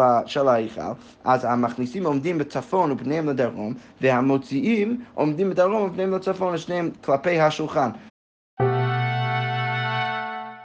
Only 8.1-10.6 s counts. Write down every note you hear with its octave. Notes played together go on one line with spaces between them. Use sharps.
B2 A3 G4 F#5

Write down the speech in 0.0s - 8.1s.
של ההיכל, אז המכניסים עומדים בצפון ופניהם לדרום, והמוציאים עומדים בדרום ופניהם לצפון, לשניהם כלפי השולחן.